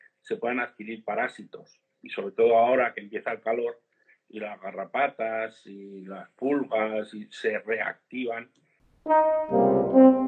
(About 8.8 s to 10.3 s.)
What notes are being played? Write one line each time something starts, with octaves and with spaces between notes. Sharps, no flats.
D#4
C#2 C3 G3 A#3
C4